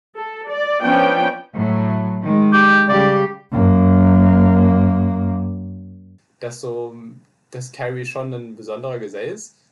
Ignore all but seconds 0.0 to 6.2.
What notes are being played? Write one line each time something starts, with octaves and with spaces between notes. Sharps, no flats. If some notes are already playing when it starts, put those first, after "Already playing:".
A4
D5
F3 B3 C#4 D4 G5
A2 F#3
D#3 G#3
G4
C#3 G3 G4 D5
F#2 A#3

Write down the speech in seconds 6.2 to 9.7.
dass so, dass Carrie schon ein besonderer Gesell ist.